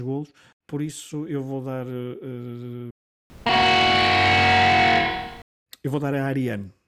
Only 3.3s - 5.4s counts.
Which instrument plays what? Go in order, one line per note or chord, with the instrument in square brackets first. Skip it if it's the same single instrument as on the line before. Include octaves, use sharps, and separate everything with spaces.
[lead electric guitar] A#3 F#4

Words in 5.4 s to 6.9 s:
eu vou dar a Ariane,